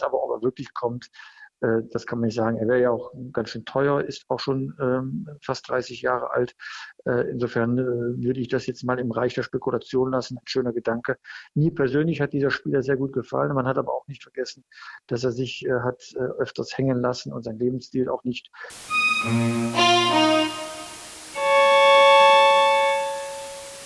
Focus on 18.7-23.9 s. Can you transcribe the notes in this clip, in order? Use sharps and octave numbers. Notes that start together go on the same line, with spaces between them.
D#6
A#2
F4
D#4
C#5 A5